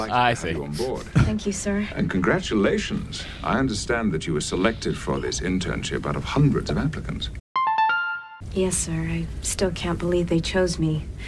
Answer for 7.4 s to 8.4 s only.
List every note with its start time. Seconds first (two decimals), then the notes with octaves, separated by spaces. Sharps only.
7.56 C6
7.67 A5
7.78 A5
7.89 F6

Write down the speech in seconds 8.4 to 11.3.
Yes, sir. I still can't believe they chose me.